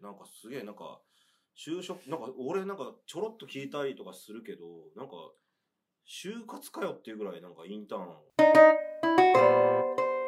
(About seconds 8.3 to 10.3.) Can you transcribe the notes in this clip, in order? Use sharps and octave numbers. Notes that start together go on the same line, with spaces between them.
D#4
D#4
E4
F#4
A#2 G3 B3 C5
C5